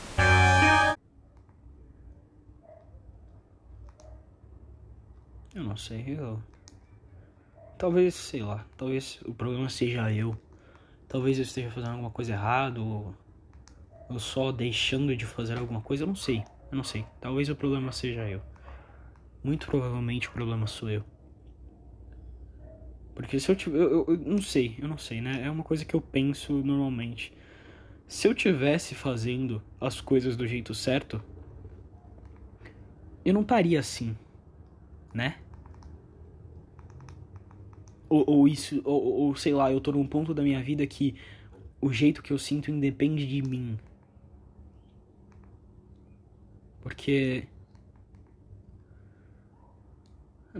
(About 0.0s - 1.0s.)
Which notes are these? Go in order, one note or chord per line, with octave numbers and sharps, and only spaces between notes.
F#2 D5 G5 G#5
D#4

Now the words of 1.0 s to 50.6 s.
Eu não sei, eu. Talvez, sei lá, talvez o problema seja eu. Talvez eu esteja fazendo alguma coisa errada ou, ou só deixando de fazer alguma coisa, eu não sei. Eu não sei. Talvez o problema seja eu. Muito provavelmente o problema sou eu. Porque se eu tiver. Eu, eu, eu, não sei, eu não sei, né? É uma coisa que eu penso normalmente. Se eu tivesse fazendo as coisas do jeito certo, eu não estaria assim, né? Ou, ou isso, ou, ou sei lá, eu tô num ponto da minha vida que o jeito que eu sinto independe de mim. Porque. Eu